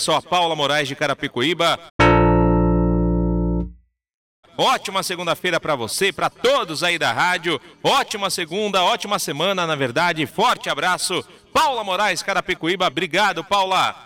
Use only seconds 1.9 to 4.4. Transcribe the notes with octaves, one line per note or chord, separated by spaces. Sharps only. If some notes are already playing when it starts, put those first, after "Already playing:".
A#1 F3 D4 A4 A#5 E6